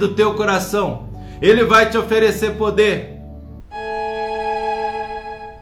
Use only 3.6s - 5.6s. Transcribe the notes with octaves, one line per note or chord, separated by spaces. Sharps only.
A3 G#5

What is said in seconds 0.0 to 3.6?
do teu coração. Ele vai te oferecer poder.